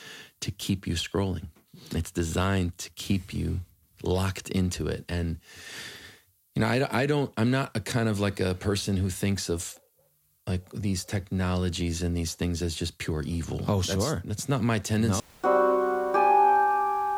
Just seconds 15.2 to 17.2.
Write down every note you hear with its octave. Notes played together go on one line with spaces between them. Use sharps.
G3 C4 F#4
G4 G#5 A5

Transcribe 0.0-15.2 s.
to keep you scrolling. It's designed to keep you locked into it. And, you know, I, I don't, I'm not a kind of like a person who thinks of like these technologies and these things as just pure evil. Oh, that's, sure. That's not my tendency.